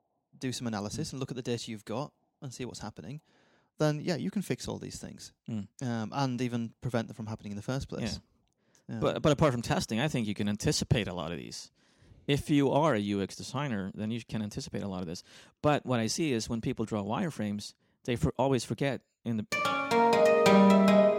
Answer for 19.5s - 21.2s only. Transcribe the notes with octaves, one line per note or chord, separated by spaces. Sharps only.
D5
C#4
A#3
G#3
D#5
G3
E5
G#3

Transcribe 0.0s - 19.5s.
do some analysis and look at the data you've got and see what's happening, then yeah, you can fix all these things Mm. um, and even prevent them from happening in the first place. Yeah. But but apart from testing, I think you can anticipate a lot of these. If you are a UX designer, then you can anticipate a lot of this. But what I see is when people draw wireframes, they for, always forget in the